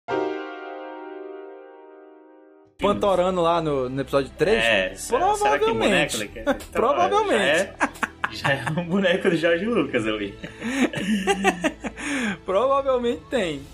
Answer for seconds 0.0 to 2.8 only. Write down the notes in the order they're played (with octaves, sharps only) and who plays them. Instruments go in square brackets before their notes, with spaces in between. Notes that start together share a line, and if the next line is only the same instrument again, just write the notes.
[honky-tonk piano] D#4 F#4 G4 A#4 C5 F5